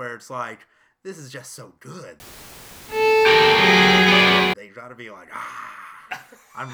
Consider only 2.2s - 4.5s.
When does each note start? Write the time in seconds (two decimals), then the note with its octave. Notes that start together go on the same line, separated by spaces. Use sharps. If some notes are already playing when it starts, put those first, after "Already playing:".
2.92 A4
3.26 G4 A#4
3.56 F#3 G#4
4.08 B3 D5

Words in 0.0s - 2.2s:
where it's like, this is just so good.